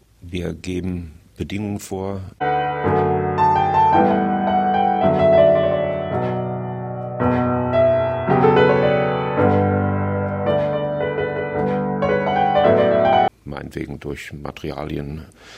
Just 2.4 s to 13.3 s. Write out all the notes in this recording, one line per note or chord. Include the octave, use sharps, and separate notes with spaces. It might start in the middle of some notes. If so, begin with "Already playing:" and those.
Already playing: D2 D3 A3 B4 F#5
F#2 D3 F#3 A3
A5
G5
A5
A1 A2 E3 G3 B3 G5
F#5
F#5
G5
F#1 E2 D3 F#3 E5
E5
E5
D5
D5
C#5
D5
B1 B2 F#3
F#1 E2 B2
E5
E2 C#3 F#3 G4
A4
B4
C#5
D5
G1 G2 D3 G3 B3
D2 D3 A3 D5
D5
B4
B4
B4
D2 D3 G3 B3
C#5
B4
F#5
G5
D5
A1 A2 F#3 B3 E5
D5
E5
G5
F#5